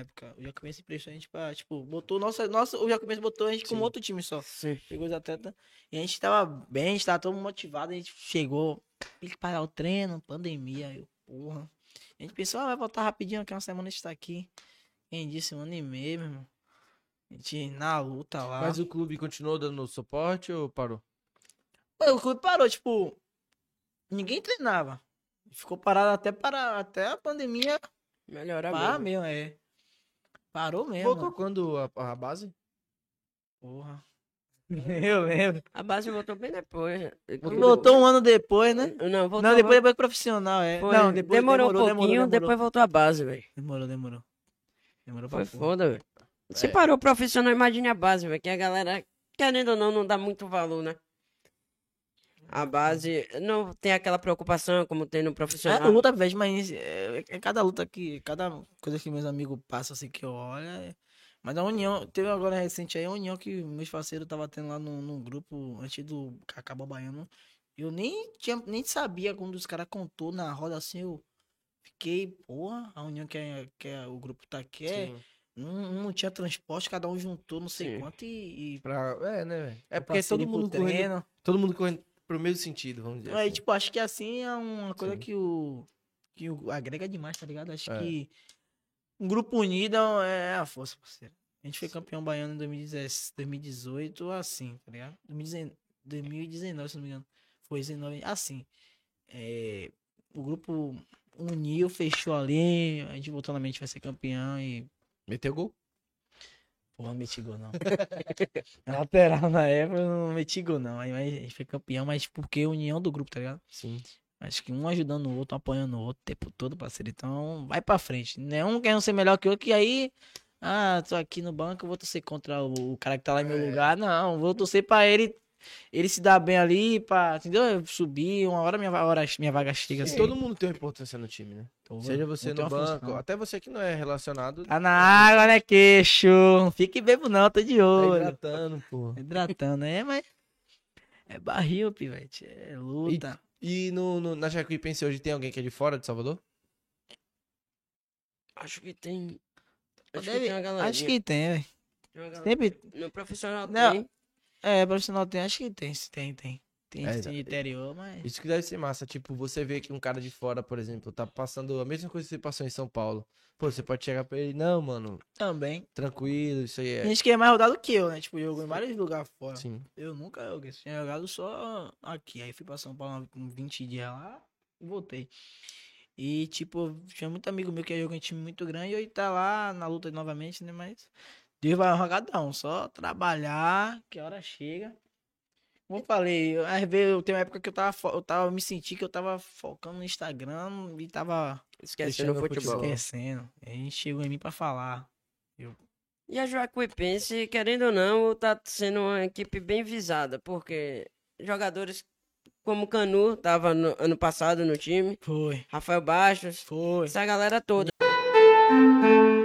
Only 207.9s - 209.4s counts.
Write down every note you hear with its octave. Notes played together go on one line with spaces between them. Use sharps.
B4
A4
C4
A3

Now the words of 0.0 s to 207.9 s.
época. O Jacumense emprestou a gente pra, tipo, botou. Nossa, nossa, o Jacumense botou a gente como Sim. outro time só. Sim. Pegou os atletas. E a gente tava bem, a gente tava todo motivado. A gente chegou, tem que parar o treino, pandemia. Eu, porra. A gente pensou, ah, vai voltar rapidinho, que uma semana a gente tá aqui. Quem disse um ano e meio, meu irmão. A gente na luta lá. Mas o clube continuou dando suporte ou parou? O clube parou, tipo, ninguém treinava. Ficou parado até para até a pandemia Melhorar parar mesmo. mesmo, é. Parou mesmo. Voltou quando a, a base? Porra. Eu lembro. A base voltou bem depois. Voltou um ano depois, né? Não, voltou Não, depois, depois profissional, é. Foi- Não, depois demorou, um pouquinho, demorou, depois voltou a base, velho. Demorou, demorou. Demorou pra Foi porra. foda, velho. Se É. parou profissional, imagine a base, velho. Que a galera, querendo ou não, não dá muito valor, né? A base não tem aquela preocupação como tem no É, profissional. luta, velho, mas é, é cada luta que. Cada coisa que meus amigos passam assim que eu olho. é- Mas a união, teve agora recente aí a união que meus parceiros tava tendo lá no, no grupo antes do Cacabá Baiano. Eu nem tinha, nem sabia quando os caras contou na roda assim, eu fiquei, porra, a união que, é, que é, o grupo tá aqui é. Sim. Não, não tinha transporte, cada um juntou não sei Sim. quanto e. e Pra... É, né, velho? É porque todo mundo, correndo, todo mundo correndo pro mesmo sentido, vamos dizer Aí, assim. tipo, acho que assim é uma coisa Sim. que o. que o, agrega demais, tá ligado? Acho É. que um grupo unido é a força, parceiro. A gente foi campeão baiano em 2017, 2018, assim, tá ligado? 2019, 2019, se não me engano. Foi 19, assim. É, o grupo uniu, fechou ali, a gente voltou na mente, vai ser campeão e. Meteu gol? Porra, não meti gol, não. Lateral na época, não meti gol, não. Aí mas a gente foi campeão, mas porque união do grupo, tá ligado? Sim. Acho que um ajudando o outro, um apoiando o outro o tempo todo, parceiro. Então, vai pra frente. Não é um querendo ser melhor que o outro, que aí. Ah, tô aqui no banco, vou torcer contra o, o cara que tá lá em meu lugar. Não, vou torcer pra ele. Ele se dar bem ali, pra, entendeu? Eu subir, uma hora minha, hora minha vaga chega. Assim, todo mundo tem uma importância no time, né? Tô- Seja você no banco, função. até você que não é relacionado, Tá na água, né, queixo? Não Fique bebo não, tô de tá olho. hidratando, pô. Hidratando, é, mas. É barril, pivete. É luta. E no, no, na Jacuipense hoje tem alguém que é de fora de Salvador? Acho que tem. Acho Deve- que tem acho que tem, velho. Sempre. No profissional Não. tem. É, profissional tem, acho que tem, tem, tem. Tem, É, tem de interior, mas. Isso que deve ser massa. Tipo, você vê que um cara de fora, por exemplo, tá passando a mesma coisa que você passou em São Paulo. Pô, você pode chegar pra ele, não, mano, Também. tranquilo, isso aí Tem é. gente que é mais rodado que eu, né? Tipo, jogou em vários lugares fora. Sim. Eu nunca joguei, tinha jogado só aqui. Aí fui pra São Paulo com 20 dias lá e voltei. E, tipo, tinha muito amigo meu que jogou em time muito grande e tá lá na luta novamente, né? Mas Deus vai rogadão, só trabalhar, que a hora chega. Como eu falei, eu- às vezes eu tenho uma época que eu tava, eu tava me senti que eu tava focando no Instagram e tava Esquecendo o futebol. esquecendo. Aí a gente chegou em mim pra falar. E a Jacuipense, querendo ou não, tá sendo uma equipe bem visada, porque jogadores como Canu tava no, ano passado no time, Foi, Rafael Baixos, foi. essa galera toda.